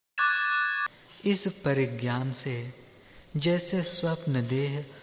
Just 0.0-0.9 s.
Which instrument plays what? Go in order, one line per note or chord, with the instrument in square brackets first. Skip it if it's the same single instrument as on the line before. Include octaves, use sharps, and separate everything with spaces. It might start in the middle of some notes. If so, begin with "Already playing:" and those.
[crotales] C#6 D6 F#6 G#6 A6 E7